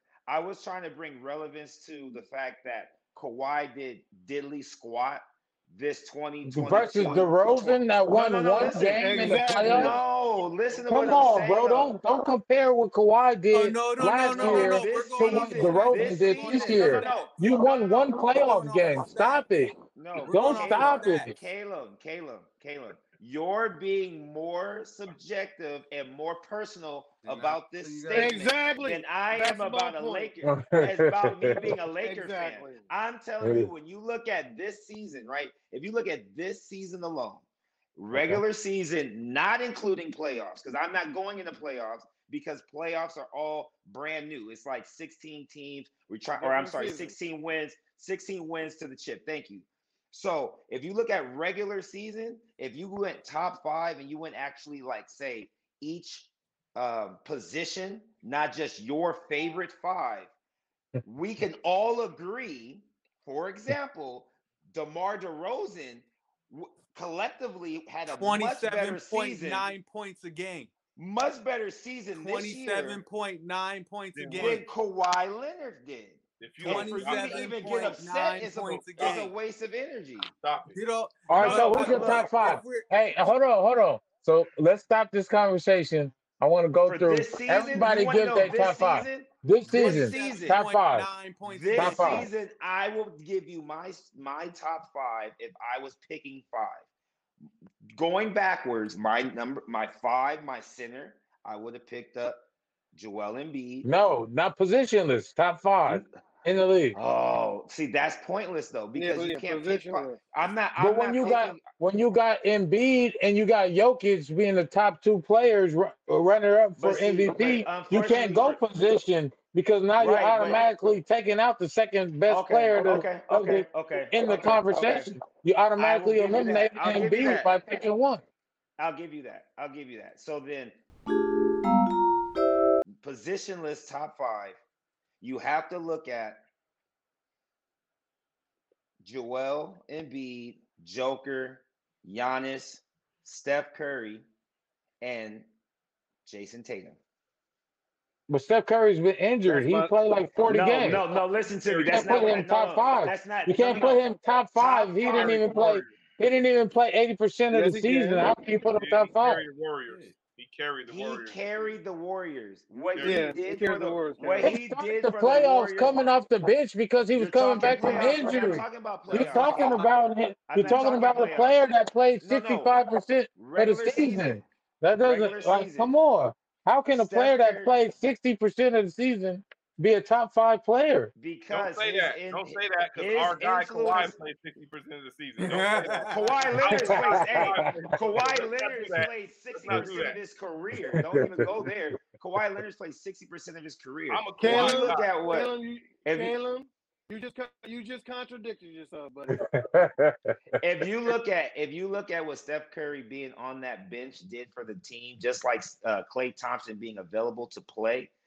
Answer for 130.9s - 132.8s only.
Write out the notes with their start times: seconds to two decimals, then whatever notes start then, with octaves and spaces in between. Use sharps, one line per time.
131.06 A3 D4 F4 G4 G#4
131.64 G3 G#3 B3 F5 A#5 E6
131.87 F4 A#5
132.35 E4 G4 C5 D5 E5 E6